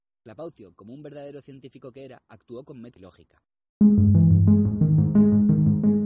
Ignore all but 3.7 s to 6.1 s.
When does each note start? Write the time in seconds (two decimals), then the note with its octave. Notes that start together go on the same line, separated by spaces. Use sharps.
3.81 G#3
3.98 G2
4.15 E3
4.31 G2
4.47 G#3
4.65 G#2
4.81 D#3
4.98 G#2
5.15 G#3
5.32 G#2
5.49 D#3
5.66 G#2
5.84 G#3